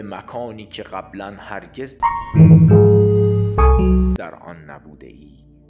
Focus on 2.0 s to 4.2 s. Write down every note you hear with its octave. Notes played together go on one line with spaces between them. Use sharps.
A#5 C6 C#6
F2 G#2 D#3 E3
G#2 F3 G#4
C2 A4 G#5 C#6 D#6
C2 F#3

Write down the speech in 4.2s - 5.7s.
در آن نبوده ای